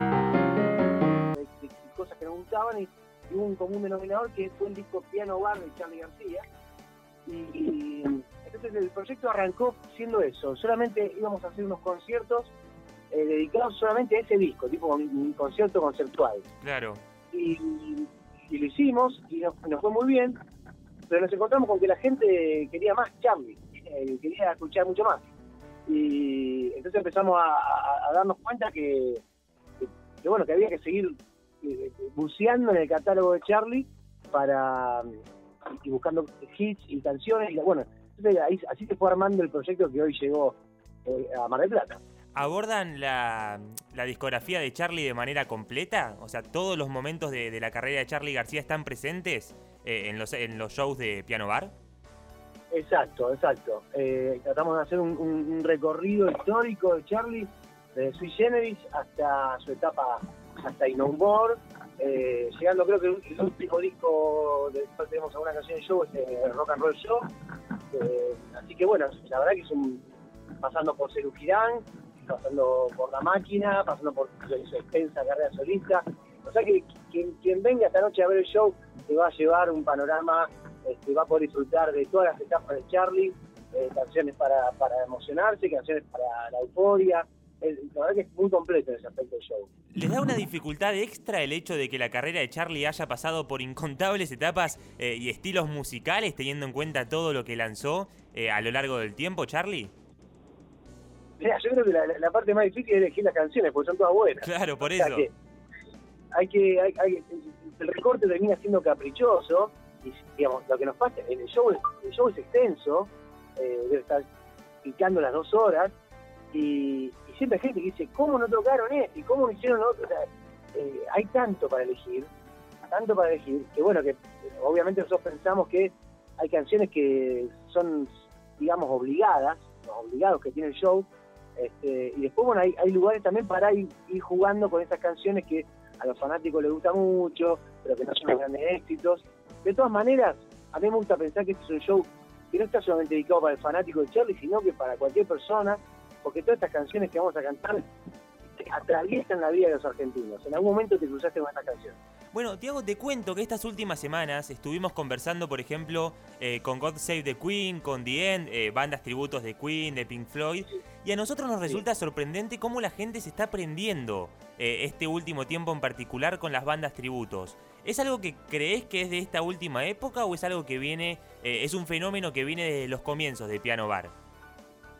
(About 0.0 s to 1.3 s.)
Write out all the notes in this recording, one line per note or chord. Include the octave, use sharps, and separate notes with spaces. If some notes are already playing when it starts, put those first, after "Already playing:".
Already playing: C2 F#4 A#4
C3
F3 C#4 F4
G#3
F#2 C#4
D#3